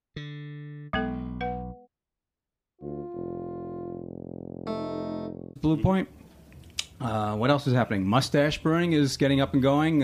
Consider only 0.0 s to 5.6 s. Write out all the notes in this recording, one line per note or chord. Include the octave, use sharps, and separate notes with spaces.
D3
B1 G#3 B3 A4
B4 F#5
D2 F4
F1
A3 D#4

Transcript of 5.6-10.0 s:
Blue Point. Uh, what else is happening? Mustache Brewing is getting up and going.